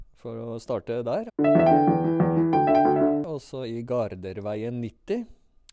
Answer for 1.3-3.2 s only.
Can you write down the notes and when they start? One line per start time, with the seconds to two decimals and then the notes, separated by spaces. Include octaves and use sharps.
1.39 D3
1.44 E5
1.55 E2 E5
1.66 D3 G5
1.88 E2
2.04 E3
2.20 E2
2.37 E3
2.53 D2 G5
2.67 D3 E5
2.75 G5
2.85 D2
2.96 E5
3.01 D3